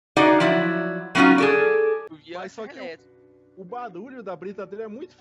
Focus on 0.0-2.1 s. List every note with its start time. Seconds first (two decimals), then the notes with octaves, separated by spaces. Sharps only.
0.16 D#4 F#4 G#4 D5 D#5 F#5
0.40 F3 F#3 E4 D5
1.15 F#3 B3 C#4 D#4 F4 F#4
1.38 G#4 A4 D5